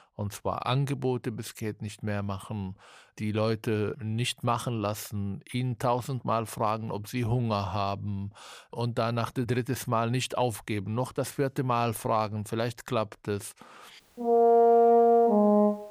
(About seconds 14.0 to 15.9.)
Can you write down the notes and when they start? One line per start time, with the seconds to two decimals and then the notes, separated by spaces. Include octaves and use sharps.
14.20 A#3
15.29 G#3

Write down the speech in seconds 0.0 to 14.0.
Und zwar Angebote bis geht nicht mehr machen, die Leute nicht machen lassen, ihnen tausendmal fragen, ob sie Hunger haben und danach das dritte Mal nicht aufgeben, noch das vierte Mal fragen, vielleicht klappt es.